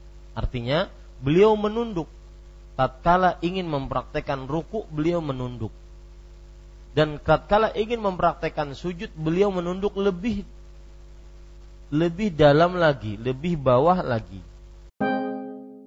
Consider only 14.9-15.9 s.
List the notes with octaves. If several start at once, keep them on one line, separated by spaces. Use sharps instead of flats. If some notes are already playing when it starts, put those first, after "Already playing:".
G#3 C4 D#5 G5